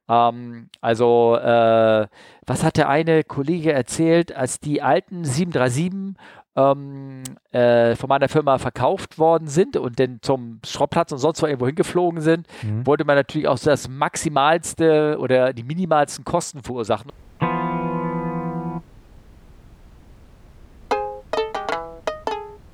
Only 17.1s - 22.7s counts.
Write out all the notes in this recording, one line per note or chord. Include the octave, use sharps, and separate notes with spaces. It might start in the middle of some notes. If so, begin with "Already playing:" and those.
E3 F3 B3 F4
G#4 C5 G#5
A4 D#5
G#3 G4
D#3 E3
D#5
G#4 A4